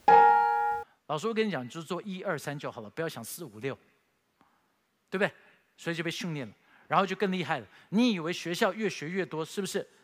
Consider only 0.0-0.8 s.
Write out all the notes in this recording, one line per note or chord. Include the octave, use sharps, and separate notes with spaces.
A#4 G#5